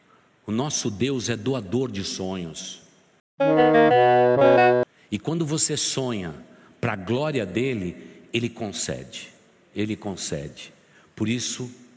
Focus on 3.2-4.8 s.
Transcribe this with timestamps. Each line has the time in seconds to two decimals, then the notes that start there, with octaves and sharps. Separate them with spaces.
3.40 D#3 C#4
3.57 B3
3.74 A#3
3.91 B2 B3
4.37 C#3
4.41 B2 C#4
4.57 F#4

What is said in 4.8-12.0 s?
E quando você sonha para a glória dele, ele concede. Ele concede. Por isso,